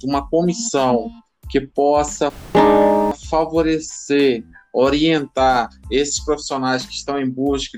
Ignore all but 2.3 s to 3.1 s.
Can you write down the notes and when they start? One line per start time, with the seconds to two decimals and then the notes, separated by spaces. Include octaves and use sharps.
2.55 G#3 D4 D#4